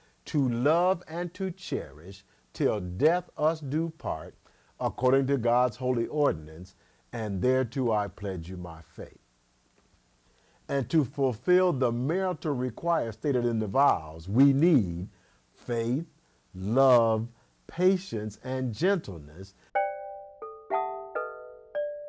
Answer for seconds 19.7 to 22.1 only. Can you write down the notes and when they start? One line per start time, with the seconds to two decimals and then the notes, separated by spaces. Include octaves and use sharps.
19.75 C5 D5 G5
20.42 A4
20.70 G4 E5 F#5 A5 D#6
21.15 A4 B4 D#5
21.75 D5